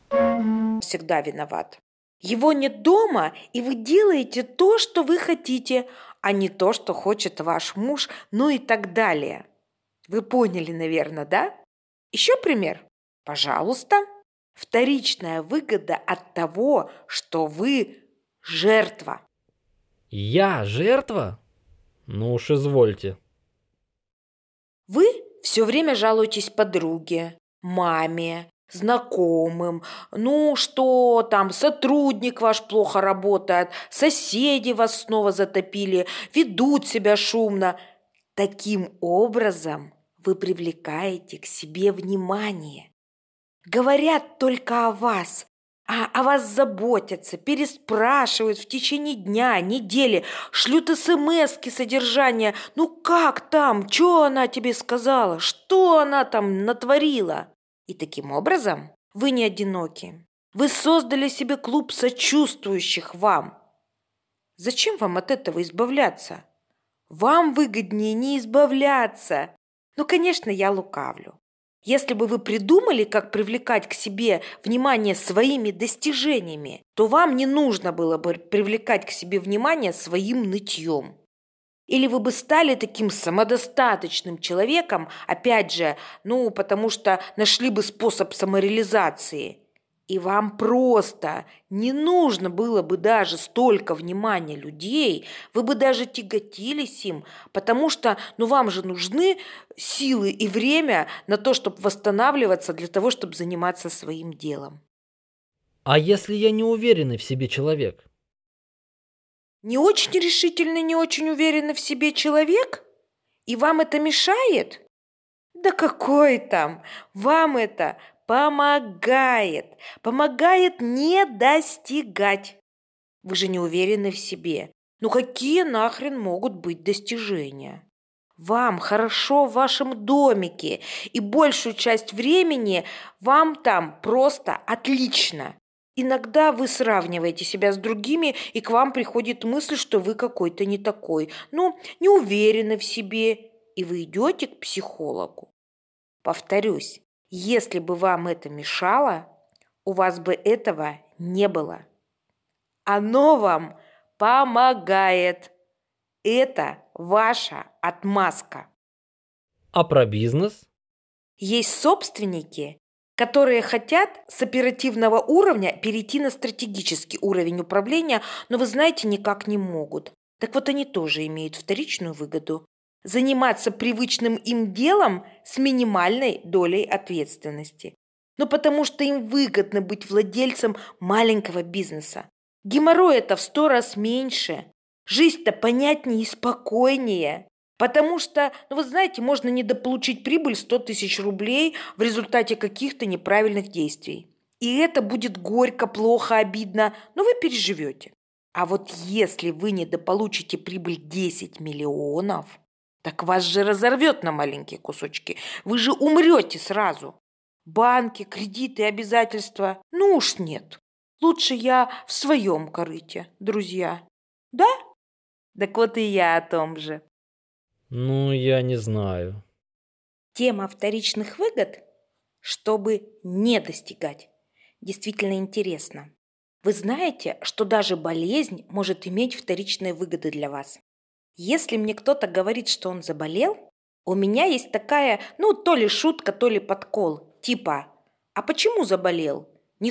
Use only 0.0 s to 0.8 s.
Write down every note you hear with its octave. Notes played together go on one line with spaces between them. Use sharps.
A#3 C#5
A3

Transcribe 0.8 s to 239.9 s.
всегда виноват. Его нет дома, и вы делаете то, что вы хотите, а не то, что хочет ваш муж, ну и так далее. Вы поняли, наверное, да? Еще пример? Пожалуйста. Вторичная выгода от того, что вы жертва. Я жертва? Ну уж извольте. Вы все время жалуетесь подруге, маме, знакомым, ну что там, сотрудник ваш плохо работает, соседи вас снова затопили, ведут себя шумно. Таким образом вы привлекаете к себе внимание. Говорят только о вас, а о вас заботятся, переспрашивают в течение дня, недели, шлют смс содержания. Ну как там, что она тебе сказала, что она там натворила? И таким образом вы не одиноки. Вы создали себе клуб сочувствующих вам. Зачем вам от этого избавляться? Вам выгоднее не избавляться. Ну, конечно, я лукавлю. Если бы вы придумали, как привлекать к себе внимание своими достижениями, то вам не нужно было бы привлекать к себе внимание своим нытьем. Или вы бы стали таким самодостаточным человеком, опять же, ну, потому что нашли бы способ самореализации. И вам просто не нужно было бы даже столько внимания людей, вы бы даже тяготились им, потому что, ну, вам же нужны силы и время на то, чтобы восстанавливаться, для того, чтобы заниматься своим делом. А если я не уверенный в себе человек? Не очень решительный, не очень уверенный в себе человек? И вам это мешает? Да какой там? Вам это помогает. Помогает не достигать. Вы же не уверены в себе. Ну какие нахрен могут быть достижения? Вам хорошо в вашем домике, и большую часть времени вам там просто отлично. Иногда вы сравниваете себя с другими, и к вам приходит мысль, что вы какой-то не такой, ну, не уверены в себе, и вы идете к психологу. Повторюсь, если бы вам это мешало, у вас бы этого не было. Оно вам помогает. Это ваша отмазка. А про бизнес? Есть собственники, которые хотят с оперативного уровня перейти на стратегический уровень управления, но, вы знаете, никак не могут. Так вот они тоже имеют вторичную выгоду. Заниматься привычным им делом с минимальной долей ответственности. Но потому что им выгодно быть владельцем маленького бизнеса. Геморрой это в сто раз меньше. Жизнь-то понятнее и спокойнее. Потому что, ну вы знаете, можно недополучить прибыль 100 тысяч рублей в результате каких-то неправильных действий. И это будет горько, плохо, обидно, но вы переживете. А вот если вы недополучите прибыль 10 миллионов, так вас же разорвет на маленькие кусочки. Вы же умрете сразу. Банки, кредиты, обязательства. Ну уж нет. Лучше я в своем корыте, друзья. Да? Так вот и я о том же. Ну, я не знаю. Тема вторичных выгод, чтобы не достигать, действительно интересна. Вы знаете, что даже болезнь может иметь вторичные выгоды для вас. Если мне кто-то говорит, что он заболел, у меня есть такая, ну, то ли шутка, то ли подкол, типа «А почему заболел? Не